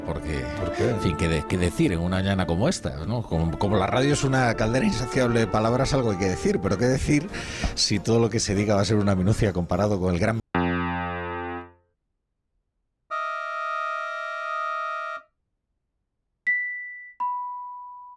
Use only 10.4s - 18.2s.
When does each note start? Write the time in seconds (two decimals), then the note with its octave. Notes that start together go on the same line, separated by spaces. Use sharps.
10.54 F2
13.11 D#5 E5 D6 D#6 F6
16.47 B6
17.20 B5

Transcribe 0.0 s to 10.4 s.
Porque, ¿Por qué? en fin, ¿qué, de- qué decir en una mañana como esta? ¿no? Como, como la radio es una caldera insaciable de palabras, algo hay que decir. Pero ¿qué decir si todo lo que se diga va a ser una minucia comparado con el gran